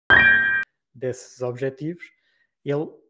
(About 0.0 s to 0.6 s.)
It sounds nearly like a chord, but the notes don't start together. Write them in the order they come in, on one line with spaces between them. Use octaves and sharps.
G6 G#6 A#6 D7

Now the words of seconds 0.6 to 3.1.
desses objetivos. Ele